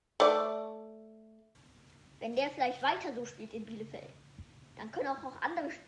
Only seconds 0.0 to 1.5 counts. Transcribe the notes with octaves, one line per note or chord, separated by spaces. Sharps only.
A3 D5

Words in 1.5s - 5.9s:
wenn der vielleicht weiter so spielt in Bielefeld, dann können auch noch andere